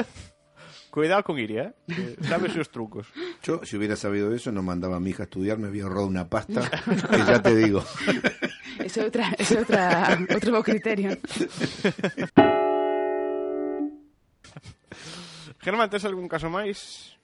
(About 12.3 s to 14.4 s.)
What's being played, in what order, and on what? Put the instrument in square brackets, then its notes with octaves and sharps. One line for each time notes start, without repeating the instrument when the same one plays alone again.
[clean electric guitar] D4 F#4 G#4 E5